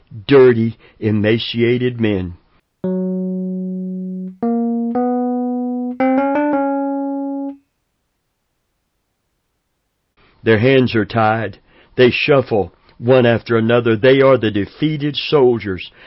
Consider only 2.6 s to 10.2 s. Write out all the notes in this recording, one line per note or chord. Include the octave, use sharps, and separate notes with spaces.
F#3
A#3
B3
C4
C#4
D4
C#4